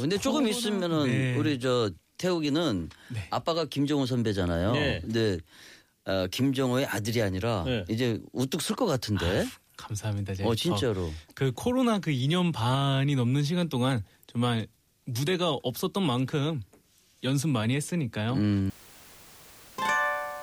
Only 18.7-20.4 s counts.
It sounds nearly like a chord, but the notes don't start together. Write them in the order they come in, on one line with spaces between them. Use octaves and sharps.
C5 A5 F#5 D5